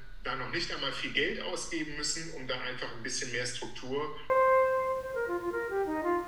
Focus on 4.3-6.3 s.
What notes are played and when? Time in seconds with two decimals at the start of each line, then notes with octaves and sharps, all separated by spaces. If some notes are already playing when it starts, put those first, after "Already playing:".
Already playing: C5
5.02 C5
5.15 A#4
5.28 F4
5.41 F4
5.52 A#4
5.70 G4
5.86 D#4
6.03 F4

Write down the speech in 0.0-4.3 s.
da noch nicht einmal viel Geld ausgeben müssen, um da einfach ein bisschen mehr Struktur